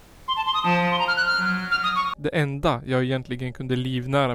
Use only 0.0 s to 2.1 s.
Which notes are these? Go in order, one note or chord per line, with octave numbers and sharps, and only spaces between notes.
C6
A5
C6
D#6
F3 A5
C6
A#5
F6
F#6
F6
F#3
F6
D#6
C#6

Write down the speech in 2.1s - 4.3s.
det enda jag egentligen kunde livnära